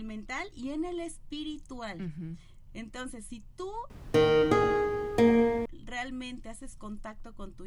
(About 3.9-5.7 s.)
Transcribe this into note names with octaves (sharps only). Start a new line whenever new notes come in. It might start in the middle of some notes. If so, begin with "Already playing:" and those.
D#3
G#4
A#3